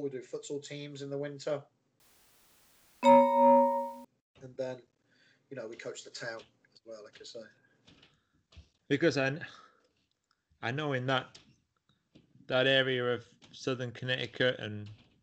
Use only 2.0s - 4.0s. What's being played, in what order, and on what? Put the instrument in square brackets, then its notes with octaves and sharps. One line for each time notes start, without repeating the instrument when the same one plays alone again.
[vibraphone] B3 C#5 A#5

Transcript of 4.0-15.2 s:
and then you know we coach the town as well, like I say. Because I I know in that that area of southern Connecticut and